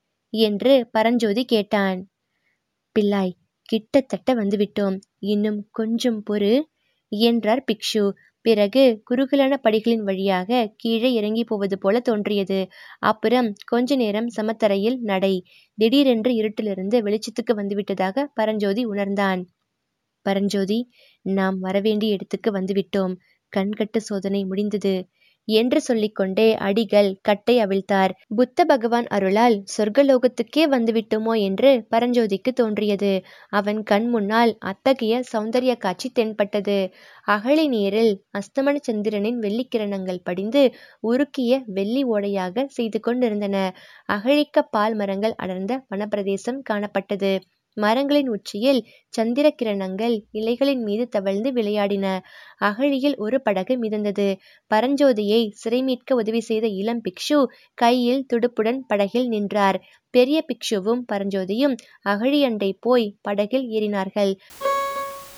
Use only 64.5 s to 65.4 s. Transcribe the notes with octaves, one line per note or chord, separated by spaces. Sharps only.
C#5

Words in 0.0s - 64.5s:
என்று பரஞ்சோதி கேட்டான். பிள்ளாய் கிட்டத்தட்ட வந்துவிட்டோம். இன்னும் கொஞ்சம் பொறு என்றார் பிக்ஷு. பிறகு குறுகலான படிகளின் வழியாக கீழே இறங்கி போவது போல தோன்றியது. அப்புறம் கொஞ்ச நேரம் சமத்தரையில் நடை திடீரென்று இருட்டிலிருந்து வெளிச்சத்துக்கு வந்துவிட்டதாக பரஞ்சோதி உணர்ந்தான். பரஞ்சோதி நாம் வரவேண்டிய இடத்துக்கு வந்துவிட்டோம். கண்கட்டு சோதனை முடிந்தது. என்று சொல்லிக்கொண்டே அடிகள் கட்டை அவிழ்த்தார். புத்த பகவான் அருளால் சொர்க்கலோகத்துக்கே வந்துவிட்டோமோ என்று பரஞ்சோதிக்கு தோன்றியது. அவன் கண் முன்னால் அத்தகைய சௌந்தரிய காட்சி தென்பட்டது. அகழி நீரில் அஸ்தமன சந்திரனின் வெள்ளிக்கிரணங்கள் படிந்து உருக்கிய வெள்ளி ஓடையாக செய்து கொண்டிருந்தன. அகழிக்க பால் மரங்கள் அடர்ந்த வனப்பிரதேசம் காணப்பட்டது. மரங்களின் உச்சியில் சந்திர கிரணங்கள் இலைகளின் மீது தவழ்ந்து விளையாடின. அகழியில் ஒரு படகு மிதந்தது. பரஞ்சோதியை சிறை மீட்க உதவி செய்த இளம் பிக்ஷு கையில் துடுப்புடன் படகில் நின்றார். பெரிய பிக்ஷுவும் பரஞ்சோதியும் அகழியண்டை போய் படகில் ஏறினார்கள்.